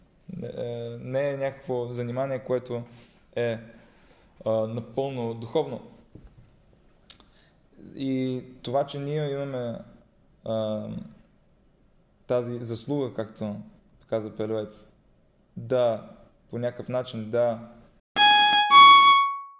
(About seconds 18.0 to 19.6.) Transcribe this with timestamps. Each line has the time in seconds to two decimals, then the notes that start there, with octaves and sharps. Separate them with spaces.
18.17 G#5
18.71 C#6